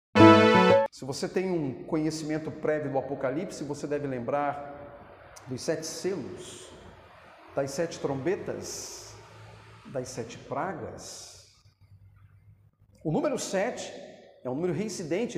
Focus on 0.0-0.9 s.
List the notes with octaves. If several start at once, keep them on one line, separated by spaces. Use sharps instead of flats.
G#2 A3 E4 A4 B4
F#3
C#5 A5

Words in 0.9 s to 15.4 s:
Se você tem um conhecimento prévio do Apocalipse, você deve lembrar dos sete selos, das sete trombetas, das sete pragas o número 7 é um número reincidente